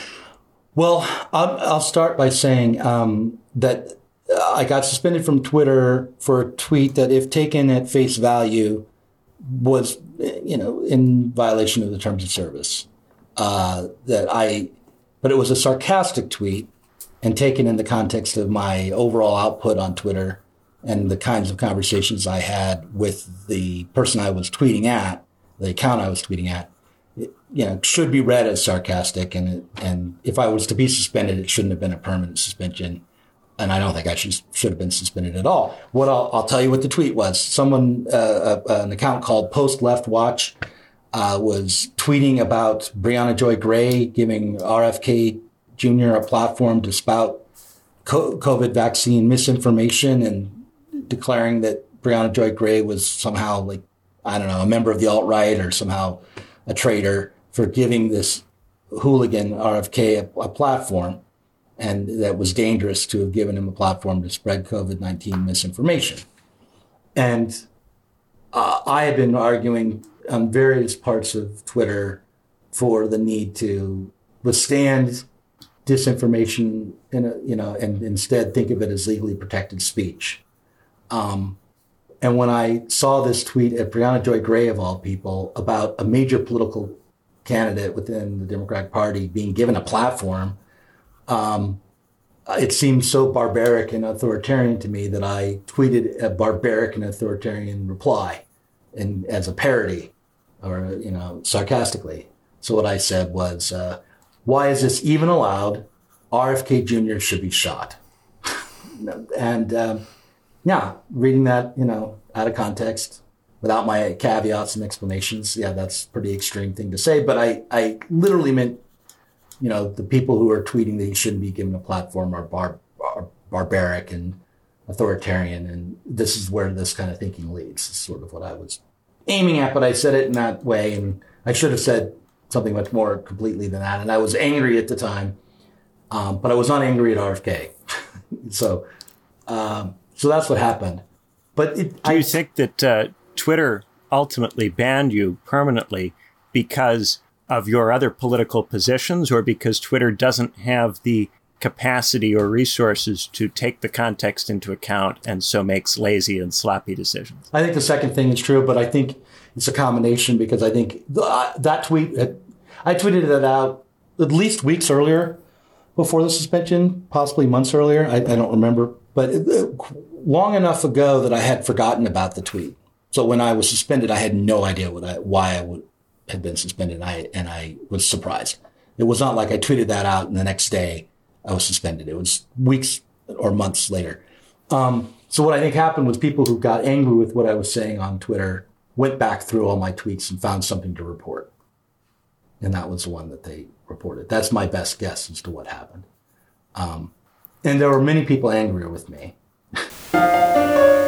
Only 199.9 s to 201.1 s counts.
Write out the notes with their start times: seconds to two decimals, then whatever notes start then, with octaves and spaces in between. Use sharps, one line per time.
200.14 F3 F5
200.34 F5
200.54 D4 D5
200.76 C#5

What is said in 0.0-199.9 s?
Well, I'll, I'll start by saying um, that I got suspended from Twitter for a tweet that, if taken at face value, was, you know, in violation of the terms of service. Uh, that I, but it was a sarcastic tweet and taken in the context of my overall output on Twitter and the kinds of conversations I had with the person I was tweeting at, the account I was tweeting at it, you know, should be read as sarcastic. And it, and if I was to be suspended, it shouldn't have been a permanent suspension. And I don't think I should should have been suspended at all. What I'll, I'll tell you what the tweet was. Someone, uh, uh, an account called Post Left Watch, uh, was tweeting about Briahna Joy Gray giving RFK Jr. a platform to spout co- COVID vaccine misinformation and declaring that Briahna Joy Gray was somehow like, I don't know, a member of the alt right or somehow a traitor for giving this hooligan RFK a, a platform and that was dangerous to have given him a platform to spread COVID 19 misinformation. And uh, I had been arguing on various parts of Twitter for the need to withstand disinformation in a, you know, and instead think of it as legally protected speech. Um, and when I saw this tweet at Briahna Joy Gray of all people about a major political candidate within the Democratic Party being given a platform, um, it seemed so barbaric and authoritarian to me that I tweeted a barbaric and authoritarian reply, and as a parody, or you know, sarcastically. So what I said was, uh, "Why is this even allowed? RFK Jr. should be shot." and um, yeah, reading that, you know, out of context, without my caveats and explanations, yeah, that's a pretty extreme thing to say. But I, I literally meant you know, the people who are tweeting that he shouldn't be given a platform are, bar- are barbaric and authoritarian. And this is where this kind of thinking leads, is sort of what I was aiming at. But I said it in that way. And I should have said something much more completely than that. And I was angry at the time, um, but I was not angry at RFK. so, um, so that's what happened. But it, do you think that uh, Twitter ultimately banned you permanently because of your other political positions or because Twitter doesn't have the capacity or resources to take the context into account and so makes lazy and sloppy decisions? I think the second thing is true, but I think it's a combination because I think uh, that tweet, I tweeted it out at least weeks earlier before the suspension, possibly months earlier. I, I don't remember, but long enough ago that I had forgotten about the tweet. So when I was suspended, I had no idea what I, why I would, had been suspended, and I and I was surprised. It was not like I tweeted that out and the next day I was suspended. It was weeks or months later. Um, so what I think happened was people who got angry with what I was saying on Twitter went back through all my tweets and found something to report, and that was the one that they reported. That's my best guess as to what happened. Um, and there were many people angrier with me